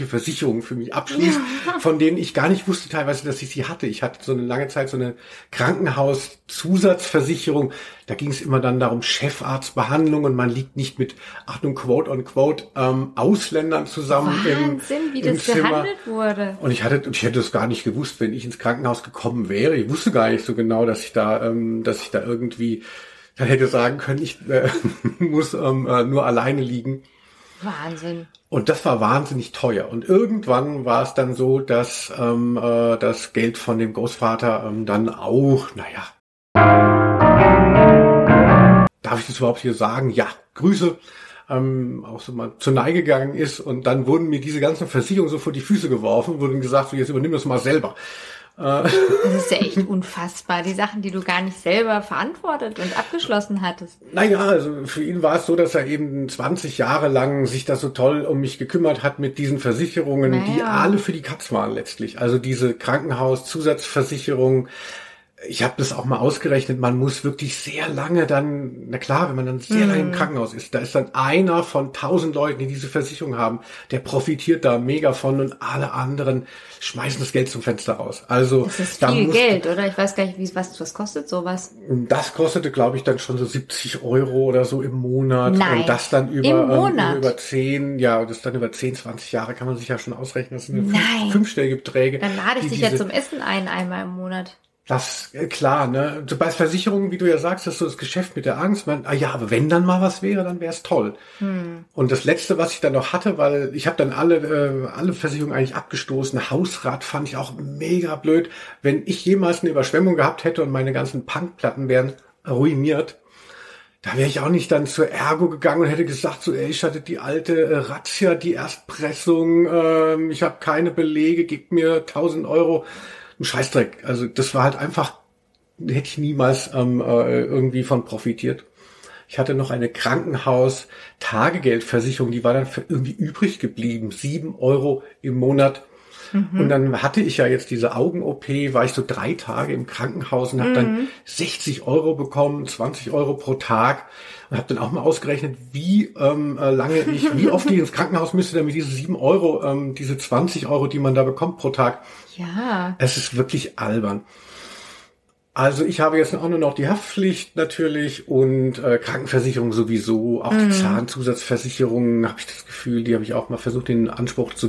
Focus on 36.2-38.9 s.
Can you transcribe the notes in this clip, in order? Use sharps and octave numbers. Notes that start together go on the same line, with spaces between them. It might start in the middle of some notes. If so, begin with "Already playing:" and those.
G#2 E4 F4 G4 F5
A#1 D#4 D5
C2 F#3 G3 A#5
D3 A3 D#4
C#2 A2 D#3 F4 C5
B1 G4 C#5 D5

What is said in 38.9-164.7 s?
darf ich das überhaupt hier sagen? Ja, Grüße, ähm, auch so mal zur Neige gegangen ist. Und dann wurden mir diese ganzen Versicherungen so vor die Füße geworfen, wurden gesagt, so jetzt übernimm das mal selber. Das ist ja echt unfassbar. Die Sachen, die du gar nicht selber verantwortet und abgeschlossen hattest. Naja, also für ihn war es so, dass er eben 20 Jahre lang sich da so toll um mich gekümmert hat mit diesen Versicherungen, Naja. die alle für die Katz waren letztlich. Also diese Krankenhaus-Zusatzversicherung. Ich habe das auch mal ausgerechnet, man muss wirklich sehr lange dann, na klar, wenn man dann sehr lange im Krankenhaus ist, da ist dann einer von tausend Leuten, die diese Versicherung haben, der profitiert da mega von und alle anderen schmeißen das Geld zum Fenster raus. Also Das ist da viel musste- Geld, oder? Ich weiß gar nicht, wie, was, was kostet sowas. das kostete, glaube ich, dann schon so 70 Euro oder so im Monat. Nein. Und das dann über, Im ähm, Monat? über 10, ja, das dann über 10, 20 Jahre kann man sich ja schon ausrechnen. Das sind Nein. fünf, fünfstellige Beträge. Dann lade ich dich ja zum Essen ein, einmal im Monat. Das, äh, klar, ne. Bei Versicherungen, wie du ja sagst, ist so das Geschäft mit der Angst. Man, ah ja, aber wenn dann mal was wäre, dann wäre es toll. Hm. Und das Letzte, was ich dann noch hatte, weil ich habe dann alle, äh, alle Versicherungen eigentlich abgestoßen. Hausrat fand ich auch mega blöd. Wenn ich jemals eine Überschwemmung gehabt hätte und meine ganzen Punkplatten wären ruiniert, da wäre ich auch nicht dann zur Ergo gegangen und hätte gesagt, so, ey, ich hatte die alte äh, Razzia, die Erstpressung, ähm, ich habe keine Belege, gib mir 1000 Euro. Ein Scheißdreck. Also das war halt einfach, hätte ich niemals ähm, äh, irgendwie von profitiert. Ich hatte noch eine Krankenhaus-Tagegeldversicherung, die war dann für irgendwie übrig geblieben. Sieben Euro im Monat. Und dann hatte ich ja jetzt diese Augen-OP, war ich so drei Tage im Krankenhaus und habe dann 60 Euro bekommen, 20 Euro pro Tag. Und habe dann auch mal ausgerechnet, wie ähm, äh, lange ich, wie oft ich ins Krankenhaus müsste, damit diese sieben Euro, ähm, diese 20 Euro, die man da bekommt pro Tag, Ja. es ist wirklich albern. Also ich habe jetzt auch nur noch die Haftpflicht natürlich und äh, Krankenversicherung sowieso, auch die Zahnzusatzversicherung habe ich das Gefühl, die habe ich auch mal versucht in Anspruch zu